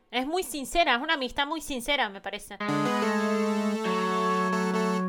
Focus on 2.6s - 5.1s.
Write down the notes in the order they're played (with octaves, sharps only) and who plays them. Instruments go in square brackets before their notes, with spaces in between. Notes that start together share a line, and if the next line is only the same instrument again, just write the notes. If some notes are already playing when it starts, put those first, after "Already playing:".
Already playing: [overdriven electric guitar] G#3
[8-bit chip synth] D3 D4
B3 B4
A3 A4
[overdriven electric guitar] F#3
[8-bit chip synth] A3 A4
A3 A4